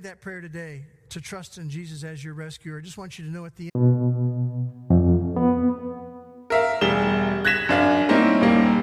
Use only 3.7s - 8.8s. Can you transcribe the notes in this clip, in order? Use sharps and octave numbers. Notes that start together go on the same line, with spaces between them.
B2
F2
B3
A#4 E5 F5
E1 G3 G#4 E7 G7
F#6 G#6 A#6 B6 E7
F#2 D4 F5
G3 A#3 C4 C#4 D#4 E4
D#1 G3 A#3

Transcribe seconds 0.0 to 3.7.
that prayer today to trust in Jesus as your rescuer, I just want you to know at the